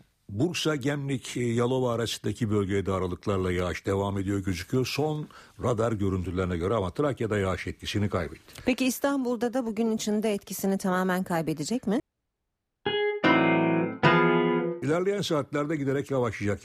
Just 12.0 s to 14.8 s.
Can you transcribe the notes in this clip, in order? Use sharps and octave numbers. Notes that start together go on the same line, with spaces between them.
G#4
A2 E3 F#3 C4 D#4 D5
E3 F3 B3 F4 G#4 A5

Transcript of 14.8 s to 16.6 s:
İlerleyen saatlerde giderek yavaşlayacak.